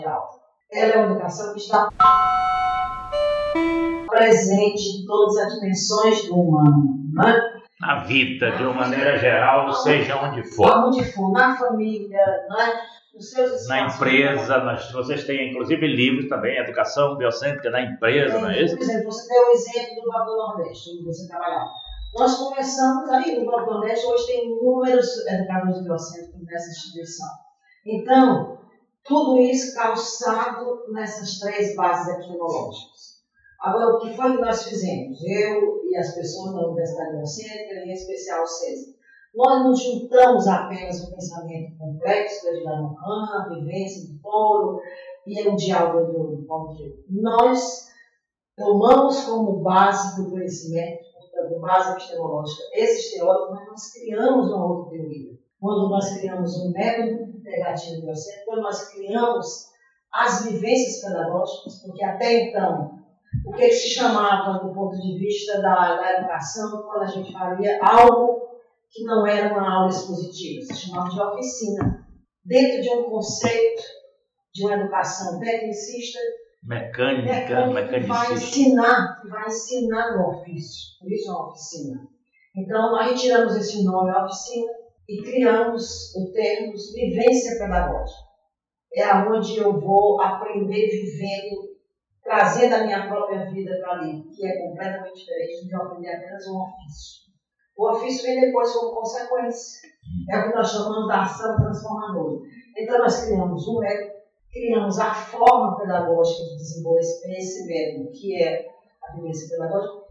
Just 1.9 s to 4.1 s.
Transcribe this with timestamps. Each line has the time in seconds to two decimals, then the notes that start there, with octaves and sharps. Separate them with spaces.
2.00 F#5 C6 E6
3.12 D5
3.55 E4